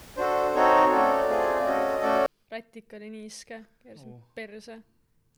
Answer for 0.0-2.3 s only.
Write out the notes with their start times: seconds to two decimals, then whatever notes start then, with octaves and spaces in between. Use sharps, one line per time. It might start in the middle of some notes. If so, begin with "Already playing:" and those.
0.17 D4 F#4 A4 C5
0.55 C4 D#4 F#4 A4 C#5
0.92 A3 C#4 F#4 A4 D5
1.28 A3 C4 F4 G#4
1.65 C#4 F#4 A4 D#5
2.01 A3 C#4 F#4 A4 D5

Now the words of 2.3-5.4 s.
rätik oli niiske, keerasin Oh. perse.